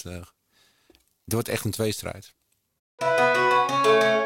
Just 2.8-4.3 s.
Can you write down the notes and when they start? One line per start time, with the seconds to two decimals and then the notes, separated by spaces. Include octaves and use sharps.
3.01 E4 B4
3.18 B3
3.35 F#4
3.51 C#4
3.69 C#4 C#5
3.84 A3
4.01 C#4